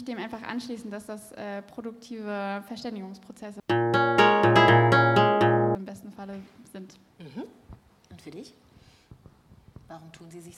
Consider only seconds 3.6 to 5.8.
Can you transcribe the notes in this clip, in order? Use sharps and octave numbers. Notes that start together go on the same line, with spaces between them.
A#2
C#4
G#3 A#4 C#5
A#2
E4 G#4
A#2
C#4
G#3
A#2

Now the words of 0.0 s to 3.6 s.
dem einfach anschließen, dass das äh, produktive Verständigungsprozesse